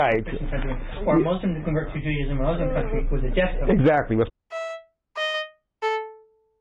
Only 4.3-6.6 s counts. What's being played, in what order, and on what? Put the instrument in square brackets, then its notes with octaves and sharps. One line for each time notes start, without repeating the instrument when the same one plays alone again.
[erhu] E5
D#5
A4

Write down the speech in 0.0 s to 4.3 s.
right. country, or a Muslim to convert to Judaism, a Muslim country, was a death penalty. Exactly, was